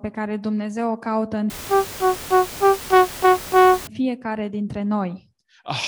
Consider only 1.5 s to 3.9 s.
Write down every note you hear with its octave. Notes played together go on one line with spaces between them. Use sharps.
G4
F#4
F#4
G4
F#4
F#4
F#4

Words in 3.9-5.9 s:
fiecare dintre noi. A